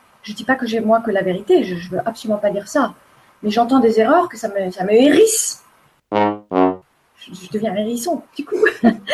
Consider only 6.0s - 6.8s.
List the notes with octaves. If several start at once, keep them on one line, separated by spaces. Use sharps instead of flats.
G#2
F#2